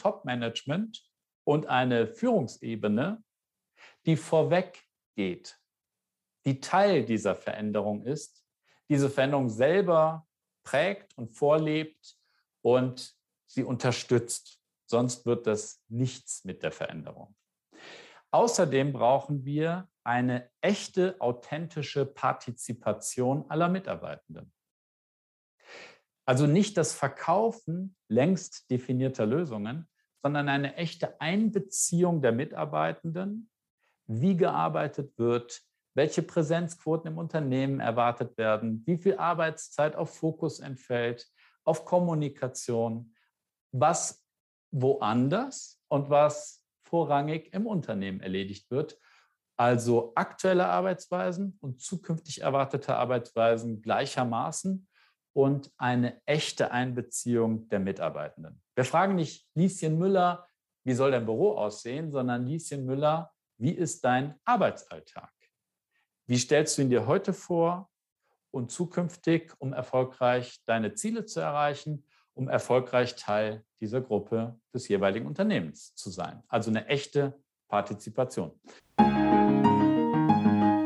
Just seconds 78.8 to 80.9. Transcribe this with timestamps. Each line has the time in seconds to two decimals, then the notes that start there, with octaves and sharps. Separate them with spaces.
78.99 C#2 G#5
79.16 D#4
79.31 G#3
79.48 C#3
79.64 G#2 A#5
79.80 D#4
79.96 A#3
80.13 D#3
80.29 G#2 G#5
80.45 G#2
80.61 D#4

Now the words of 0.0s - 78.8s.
Top-Management, und eine Führungsebene, die vorweg geht, die Teil dieser Veränderung ist, diese Veränderung selber prägt und vorlebt und sie unterstützt. Sonst wird das nichts mit der Veränderung. Außerdem brauchen wir eine echte, authentische Partizipation aller Mitarbeitenden. Also nicht das Verkaufen längst definierter Lösungen, sondern eine echte Einbeziehung der Mitarbeitenden, wie gearbeitet wird, welche Präsenzquoten im Unternehmen erwartet werden, wie viel Arbeitszeit auf Fokus entfällt, auf Kommunikation, was woanders und was vorrangig im Unternehmen erledigt wird. Also aktuelle Arbeitsweisen und zukünftig erwartete Arbeitsweisen gleichermaßen und eine echte Einbeziehung der Mitarbeitenden. Wir fragen nicht Lieschen Müller, wie soll dein Büro aussehen, sondern Lieschen Müller, wie ist dein Arbeitsalltag? Wie stellst du ihn dir heute vor und zukünftig, um erfolgreich deine Ziele zu erreichen, um erfolgreich Teil dieser Gruppe des jeweiligen Unternehmens zu sein? Also eine echte Partizipation.